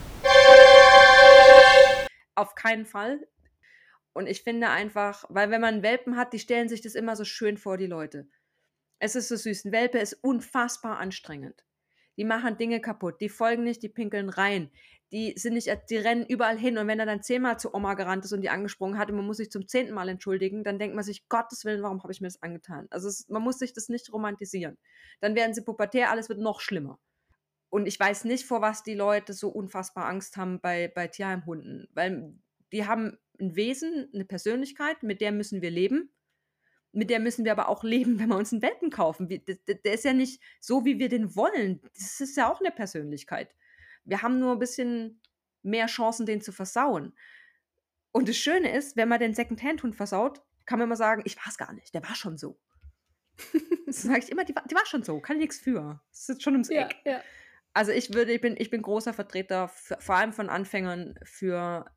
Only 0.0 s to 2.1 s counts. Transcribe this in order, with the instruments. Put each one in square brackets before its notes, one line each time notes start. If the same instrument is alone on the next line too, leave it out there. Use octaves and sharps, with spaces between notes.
[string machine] C5 C#5 G5 G6 A6 C7